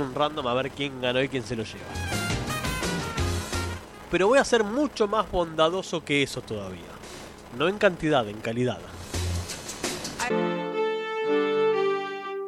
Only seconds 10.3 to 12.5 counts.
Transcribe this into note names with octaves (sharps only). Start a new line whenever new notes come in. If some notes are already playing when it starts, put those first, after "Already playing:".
Already playing: F3 A3 D4 A4
A4
D3 G3 D4
G4